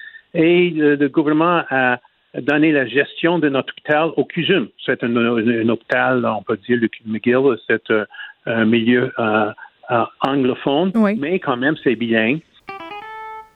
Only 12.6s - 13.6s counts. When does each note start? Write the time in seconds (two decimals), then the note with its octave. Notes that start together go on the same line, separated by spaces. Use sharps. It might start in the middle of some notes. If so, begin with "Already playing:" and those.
12.69 G4
12.80 E4
12.91 G#4
13.02 A4